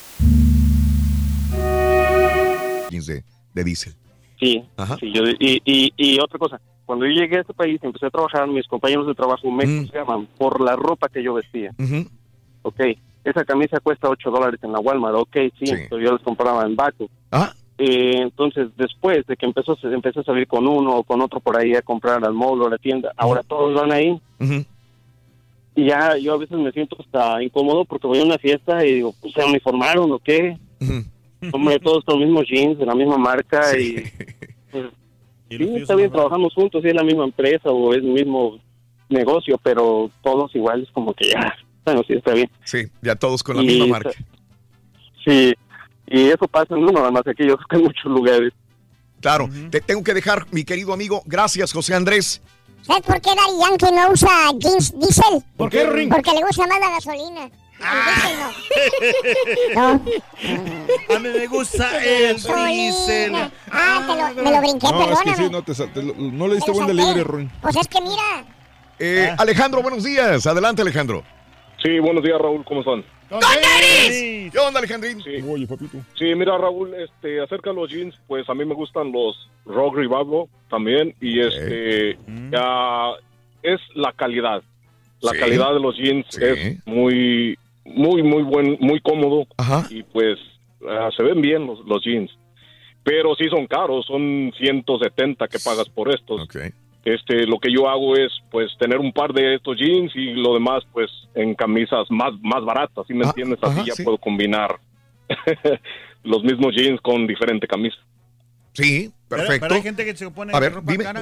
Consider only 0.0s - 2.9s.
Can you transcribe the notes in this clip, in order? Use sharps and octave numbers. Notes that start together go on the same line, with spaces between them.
D2 G#2 A#3
F#4 D#5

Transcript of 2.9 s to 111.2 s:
jeans de, de Diesel. Sí, yo, y, y, y, otra cosa, cuando yo llegué a este país y empecé a trabajar, mis compañeros de trabajo me mm. llaman por la ropa que yo vestía. Ok, esa camisa cuesta 8 dólares en la Walmart, ok, sí, yo les compraba en Baco. Ah. Eh, entonces, después de que empezó, empezó a salir con uno o con otro por ahí a comprar al mall o a la tienda, ahora todos van ahí. Y ya yo a veces me siento hasta incómodo porque voy a una fiesta y digo, pues, ¿se uniformaron o qué? Hombre, todos con los mismos jeans, de la misma marca y... Pues, sí, está bien, trabajamos juntos, si es la misma empresa o es el mismo negocio, pero todos iguales como que ya, bueno, sí, está bien. Sí, ya todos con la misma marca. Sí, y eso pasa no nada más aquí, yo creo que en muchos lugares. Claro, te tengo que dejar, mi querido amigo. Gracias, José Andrés. ¿Sabes por qué Daddy Yankee no usa jeans diesel? ¿Por qué, Ring? Porque le gusta más la gasolina. Ah. no. A mí me gusta el diésel. Ah, te lo, me lo brinqué, no, Es que sí, no, te, no le diste buen delivery, Ring. Pues es que mira. Eh, Alejandro, buenos días. Adelante, Alejandro. Sí, buenos días, Raúl. ¿Cómo están? ¿Qué onda, Alejandrín? Sí. sí, mira, Raúl, este, acerca de los jeans, pues a mí me gustan los Rock Revival también y este, mm. ya es la calidad. La calidad de los jeans es muy, muy, muy buen, muy cómodo y pues ah, se ven bien los, los jeans. Pero sí son caros, son 170 que pagas por estos. Okay. Este, lo que yo hago es, pues, tener un par de estos jeans y lo demás, pues, en camisas más, más baratas, ¿sí me ah, entiendes? Así ya puedo combinar los mismos jeans con diferente camisa. Sí, perfecto. Pero, hay gente que se opone a, ropa cara,